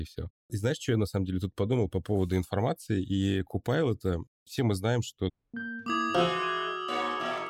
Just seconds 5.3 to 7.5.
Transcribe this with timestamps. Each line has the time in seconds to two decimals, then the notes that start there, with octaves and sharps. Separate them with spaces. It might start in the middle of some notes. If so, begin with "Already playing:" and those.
5.54 A#3 G6
5.86 A#3 E4 D6 D#6 G#6
6.15 E3 F3 G#3 F#4 E6 F6
6.88 G#2 A#3 C#5
7.20 A#2 A#3 E4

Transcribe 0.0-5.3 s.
все. И знаешь, что я на самом деле тут подумал по поводу информации и Copilot? Все мы знаем, что